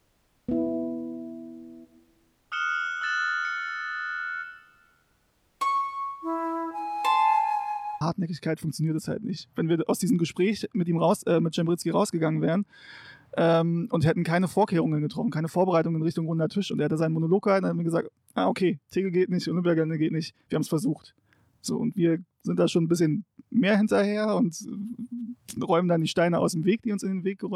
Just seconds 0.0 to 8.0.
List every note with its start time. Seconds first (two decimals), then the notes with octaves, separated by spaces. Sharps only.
0.49 B3 E4
2.52 D#6 F6 F#6 C#7 E7 G7
3.01 E6 F#6 A6 E7 F#7
3.45 C#7
5.61 C#6
6.23 E4
6.73 G#5
7.05 A5 C6